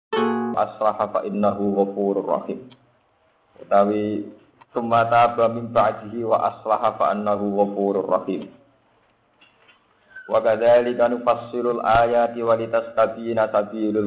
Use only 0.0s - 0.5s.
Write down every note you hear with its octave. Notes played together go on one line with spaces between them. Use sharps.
A#2 F#4 G#4 A4